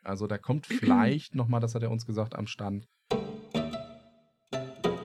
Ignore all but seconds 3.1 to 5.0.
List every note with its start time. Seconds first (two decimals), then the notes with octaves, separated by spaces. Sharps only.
3.11 D3 G3 A3 B3 G5
3.55 D#2 D#4 D5 E5
3.73 E5
4.53 C3 E5 A5
4.84 F2 B2 F3 G#4 D#5 B5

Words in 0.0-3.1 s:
Also da kommt vielleicht nochmal, das hat er uns gesagt, am Stand